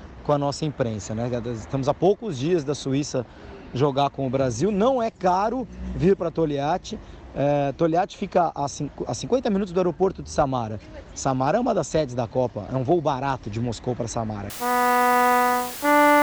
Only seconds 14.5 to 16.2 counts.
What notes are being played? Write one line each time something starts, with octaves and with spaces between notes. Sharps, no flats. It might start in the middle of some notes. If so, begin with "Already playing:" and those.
B3
D4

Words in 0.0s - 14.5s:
com a nossa imprensa. Né? Estamos a poucos dias da Suíça jogar com o Brasil. Não é caro vir para Toliate. É, fica a, a 50 minutos do aeroporto de Samara. Samara é uma das sedes da Copa, é um voo barato de Moscou para Samara.